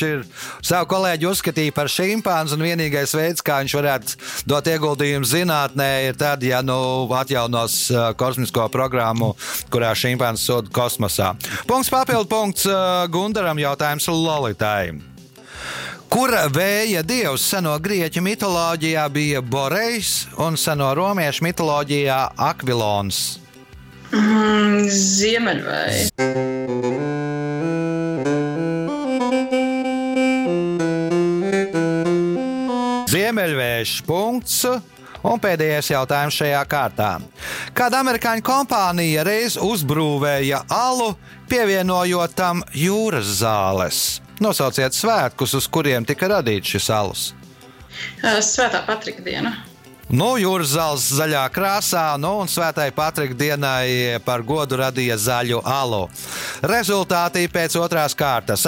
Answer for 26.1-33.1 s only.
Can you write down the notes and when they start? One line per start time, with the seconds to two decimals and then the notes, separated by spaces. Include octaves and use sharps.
26.19 C3
26.34 C3
26.67 B2
26.82 B2
26.91 C3
26.98 D3
27.61 E3
28.17 C3
28.24 D3
28.56 E3
28.88 D4
29.05 C4
29.19 B3
29.31 C4
29.52 C4
29.84 C4
30.15 C4
30.47 F3
30.79 E3
31.10 F3
31.42 G3
31.52 G3
31.74 E3
32.05 F3
32.36 C4
32.68 B3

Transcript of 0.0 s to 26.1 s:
ir savu kolēģi uzskatīja par šīmpānu, un vienīgais veids, kā viņš varētu dot ieguldījumu zinātnē, ir tad, ja nu, atjaunos kosmisko programmu, kurā šīmpāns sūta kosmosā. Punkts papildu punkts Gundaram jautājums Lolitai. Kura vēja dievs seno grieķu mitoloģijā bija Borejs un seno romiešu mitoloģijā Akvilons? Mm, Ziemeļvēja.